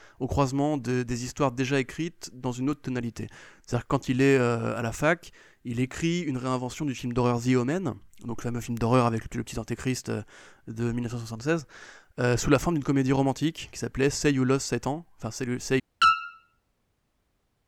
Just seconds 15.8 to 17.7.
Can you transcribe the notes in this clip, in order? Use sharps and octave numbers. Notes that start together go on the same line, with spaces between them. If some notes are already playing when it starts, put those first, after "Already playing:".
E6 F6